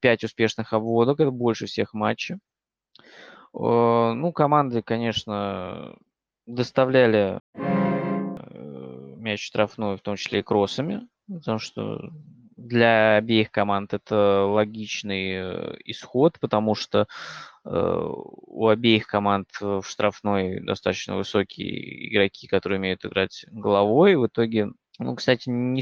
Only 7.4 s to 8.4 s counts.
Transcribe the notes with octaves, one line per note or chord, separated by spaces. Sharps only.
C#3 E3 F3 G3 F4 C5